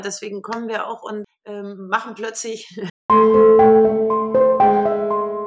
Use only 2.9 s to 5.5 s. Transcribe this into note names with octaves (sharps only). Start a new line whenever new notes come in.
A3 C6
A3 C5
A3 G5
A3 E5
C6
C5
G#3 G5
E5
C6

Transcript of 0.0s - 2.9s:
Deswegen kommen wir auch und ähm, machen plötzlich